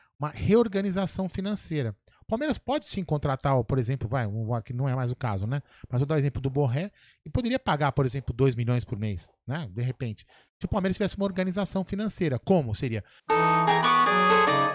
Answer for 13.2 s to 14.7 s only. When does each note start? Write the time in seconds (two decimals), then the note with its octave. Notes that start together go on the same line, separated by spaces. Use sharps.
13.30 E3 D#4 A4
13.67 G#4 G5 G#5 A#5
13.83 B3 B5 C#6 D6
14.06 F#3 G#4 D5
14.30 A4 C5
14.47 C#3 D#4 D5 D#5 D6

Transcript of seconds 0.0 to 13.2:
uma reorganização financeira. O Palmeiras pode sim contratar, por exemplo, vai, um, que não é mais o caso, né? Mas vou dar o exemplo do Borré e poderia pagar, por exemplo, 2 milhões por mês, né? De repente. Se o Palmeiras tivesse uma organização financeira, como seria?